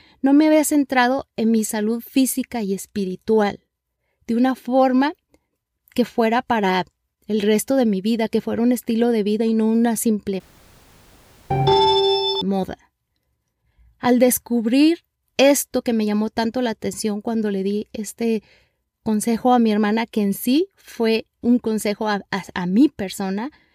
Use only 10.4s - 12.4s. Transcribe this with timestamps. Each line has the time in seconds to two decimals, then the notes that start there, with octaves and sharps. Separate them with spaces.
11.50 C#3 G4 G5
11.67 G4 A5